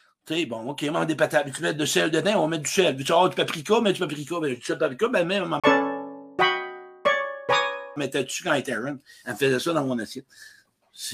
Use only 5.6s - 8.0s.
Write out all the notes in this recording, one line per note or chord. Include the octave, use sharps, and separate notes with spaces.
C#4 A4 B4 D5 A5 C#6
F#4 D#5 F#5 G5 B5 C#6
C#5 D5 C#6
B4 C#5 G#5 A#5 D6 D#6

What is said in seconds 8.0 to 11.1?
mettait dessus quand elle était Elle me faisait ça dans mon assiette.